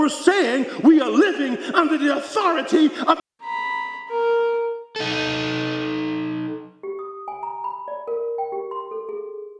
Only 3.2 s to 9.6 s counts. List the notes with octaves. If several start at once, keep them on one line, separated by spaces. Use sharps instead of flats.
A#5 B5
A#4
D#4 A4
G4
D#6
G#5
A#5
B5
D5
A#4
G5
G4
C6
A4
G#4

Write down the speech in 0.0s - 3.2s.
we're saying we are living under the authority of